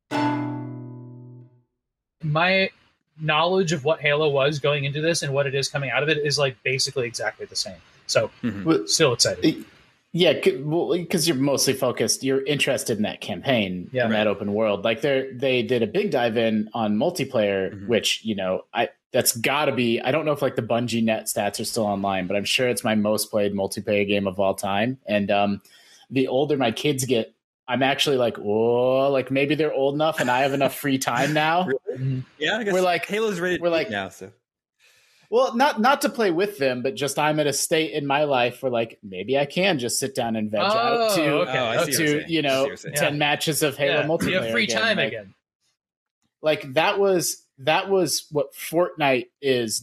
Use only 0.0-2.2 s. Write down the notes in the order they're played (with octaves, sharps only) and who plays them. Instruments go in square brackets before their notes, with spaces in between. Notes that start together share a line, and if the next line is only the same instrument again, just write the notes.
[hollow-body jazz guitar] B2 D4 E4 F5 G#5 A5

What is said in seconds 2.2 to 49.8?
my knowledge of what Halo was going into this and what it is coming out of it is like basically exactly the same. So Well, still excited. Yeah, because you're mostly focused. You're interested in that campaign, Yeah. in that open world. Like they they did a big dive in on multiplayer, Mhm. which you know I that's got to be. I don't know if like the Bungie net stats are still online, but I'm sure it's my most played multiplayer game of all time. And um, the older my kids get, I'm actually like, oh, like maybe they're old enough and I have enough free time now. Mhm. Yeah, I guess We're like- Halo's ready. we're peak like- now. So Well, not not to play with them, but just I'm at a state in my life where like maybe I can just sit down and veg out Oh, to okay. Oh, I see what you're to you know what you're ten matches of Halo Yeah, multiplayer. you have free again. time like, again. Like that was that was what Fortnite is